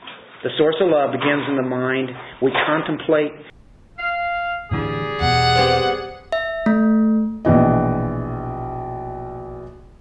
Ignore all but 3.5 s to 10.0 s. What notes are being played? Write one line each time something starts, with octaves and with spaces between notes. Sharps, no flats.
F5
A2 D3 E3 G3 G#4
E2 B2 F#5
B3 C4 G4
E5
A3
A#1 B2 E3 D#5